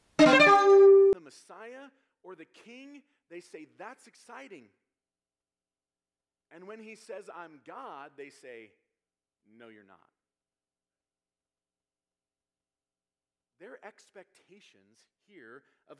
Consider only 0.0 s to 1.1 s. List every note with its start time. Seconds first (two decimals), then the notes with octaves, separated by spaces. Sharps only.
0.19 D4
0.26 B3
0.33 C5
0.40 D5
0.46 G4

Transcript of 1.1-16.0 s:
the Messiah or the King, they say, That's exciting. And when he says, I'm God, they say, No, you're not. Their expectations here of